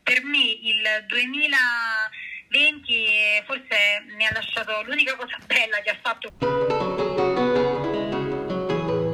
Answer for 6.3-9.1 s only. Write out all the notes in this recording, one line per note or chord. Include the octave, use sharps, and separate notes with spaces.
C#3 B4
D2
A4
F#3
F#3 G#4
C#3 F#4
B3 F#4
C#3 G#4
D2
E4
G#3
C#3 F#4
C#2
F#3
E3 G#4
A2 B4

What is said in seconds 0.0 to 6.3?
per me il 2000 20 forse mi ha lasciato l'unica cosa bella che ha fatto